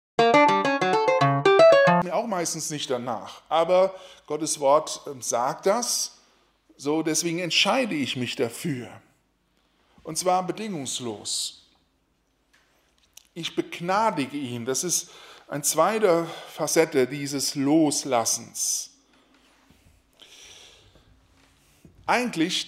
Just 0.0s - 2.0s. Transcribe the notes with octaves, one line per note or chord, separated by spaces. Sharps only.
A#3
D4
G3
C#4
F#3
A4
C5
C#3
G4
E5
C#5
F3